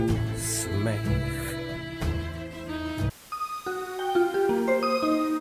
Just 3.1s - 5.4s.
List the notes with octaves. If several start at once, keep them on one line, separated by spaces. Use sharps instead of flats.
D#6
F#4
G5
F4
G4
A#3
C5
D#6
D#4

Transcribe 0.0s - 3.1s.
smeh.